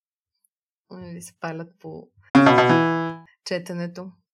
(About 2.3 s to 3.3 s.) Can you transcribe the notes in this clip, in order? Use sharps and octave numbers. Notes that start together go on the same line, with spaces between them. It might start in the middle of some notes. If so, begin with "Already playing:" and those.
C#3
B2
B2
E3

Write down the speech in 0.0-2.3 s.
нали, се палят по